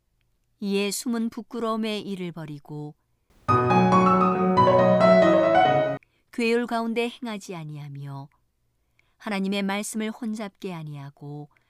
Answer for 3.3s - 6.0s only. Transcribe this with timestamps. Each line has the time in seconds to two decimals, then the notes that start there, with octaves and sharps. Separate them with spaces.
3.48 B2 D#6
3.70 F#3 G#5
3.92 F#3 C#6
4.06 E6
4.13 F#3
4.21 D#6
4.35 F#3
4.56 B2 B5
4.67 C#5
4.78 F#3 D#5
5.00 F#3 E5
5.22 E3 D#5
5.33 C#5
5.43 E3 E5
5.55 F#5
5.65 C#3 D#5